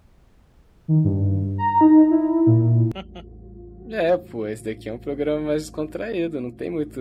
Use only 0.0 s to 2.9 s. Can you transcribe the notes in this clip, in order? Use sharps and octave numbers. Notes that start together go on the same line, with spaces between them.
D#3
G2
A#5
D#4
E4
A#2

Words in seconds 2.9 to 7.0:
É, pô, esse daqui é um programa mais descontraído, não tem muito.